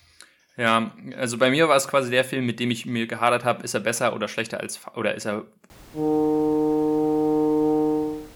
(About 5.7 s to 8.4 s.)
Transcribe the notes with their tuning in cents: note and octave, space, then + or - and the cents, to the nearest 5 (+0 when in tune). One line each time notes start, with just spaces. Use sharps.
D#3 -30